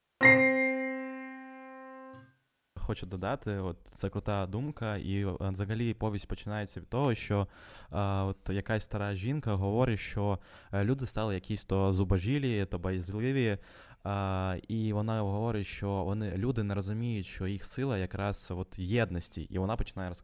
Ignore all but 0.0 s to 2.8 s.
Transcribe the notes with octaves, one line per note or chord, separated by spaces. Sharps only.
C4 A#6 C7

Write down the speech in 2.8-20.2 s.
хочу додати, от це крута думка, і е, взагалі повість починається від того, що а, от якась стара жінка говорить, що е, люди стали якісь то зубожілі, то боязливі, а, І вона говорить, що вони люди не розуміють, що їх сила якраз от єдності, і вона починає